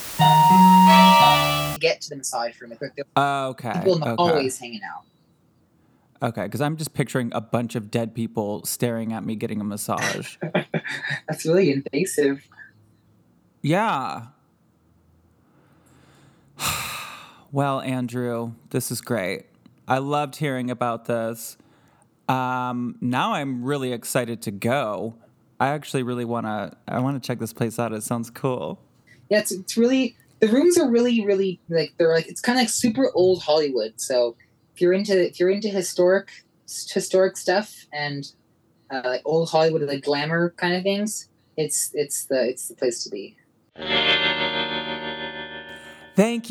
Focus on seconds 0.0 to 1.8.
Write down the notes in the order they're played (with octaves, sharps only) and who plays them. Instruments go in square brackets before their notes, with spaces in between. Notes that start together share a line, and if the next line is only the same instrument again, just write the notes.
[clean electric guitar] D#3 F#5 [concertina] A#5
[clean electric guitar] F#3
[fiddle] D5 E5
[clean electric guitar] D2 F#5